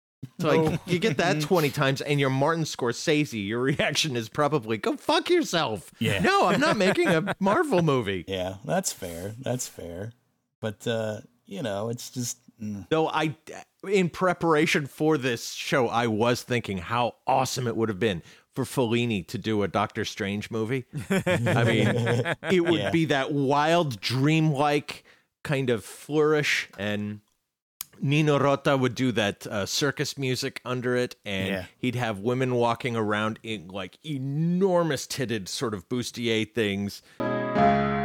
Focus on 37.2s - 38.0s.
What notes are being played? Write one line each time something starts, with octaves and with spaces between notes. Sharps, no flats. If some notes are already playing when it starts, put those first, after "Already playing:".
Already playing: B2 G#3 C#4 E4 D#5
C#2 C#3 G#3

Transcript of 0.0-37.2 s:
It's like you get that twenty times, and you're Martin Scorsese. Your reaction is probably, "Go fuck yourself." Yeah. No, I'm not making a Marvel movie. Yeah, that's fair. That's fair. But uh, you know, it's just mm, Though I, in preparation for this show, I was thinking how awesome it would have been for Fellini to do a Doctor Strange movie. I mean, it would Yeah. be that wild, dreamlike kind of flourish and Nino Rota would do that uh, circus music under it, and Yeah. he'd have women walking around in like enormous titted sort of bustier things,